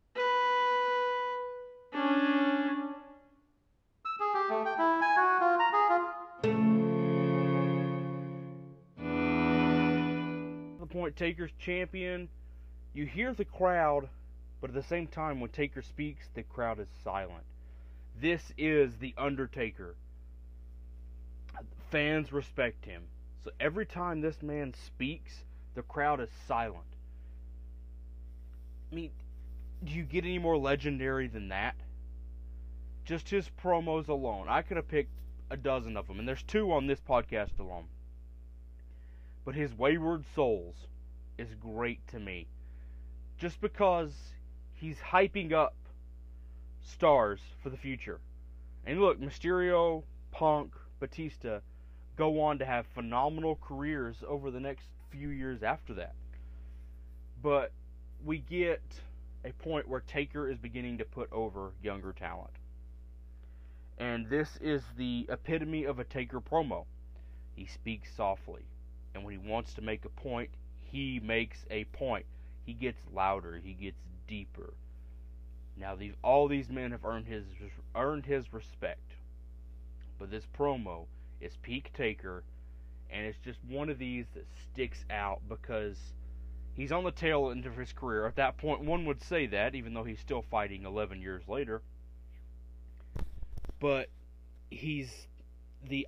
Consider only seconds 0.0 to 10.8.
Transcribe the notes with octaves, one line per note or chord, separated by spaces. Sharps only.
B4
C#4 D4
E6
G#4
G4
A3
G5
E4
G#5
F#4
F4
A#5
G#4
F4
C#3 F3 A3
E2 D4 B4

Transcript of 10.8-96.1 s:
the point Taker's champion. You hear the crowd, but at the same time, when Taker speaks, the crowd is silent. This is The Undertaker. Fans respect him. So every time this man speaks, the crowd is silent. I mean, do you get any more legendary than that? Just his promos alone. I could have picked a dozen of them, and there's two on this podcast alone. But his Wayward Souls is great to me. Just because he's hyping up stars for the future. And look, Mysterio, Punk, Batista go on to have phenomenal careers over the next few years after that. But we get a point where Taker is beginning to put over younger talent. And this is the epitome of a Taker promo. He speaks softly. And when he wants to make a point, he makes a point. He gets louder, he gets deeper. Now these all these men have earned his earned his respect. But this promo is peak Taker and it's just one of these that sticks out because he's on the tail end of his career. At that point, one would say that, even though he's still fighting 11 years later. But he's the